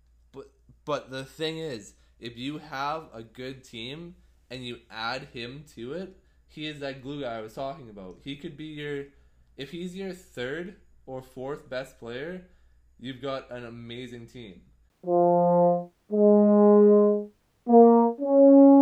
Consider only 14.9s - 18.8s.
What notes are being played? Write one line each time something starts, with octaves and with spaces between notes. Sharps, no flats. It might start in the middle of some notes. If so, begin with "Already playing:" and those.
F3
G#3
A#3
C#4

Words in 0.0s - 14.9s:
But but the thing is, if you have a good team and you add him to it, he is that glue guy I was talking about. He could be your if he's your third or fourth best player, you've got an amazing team.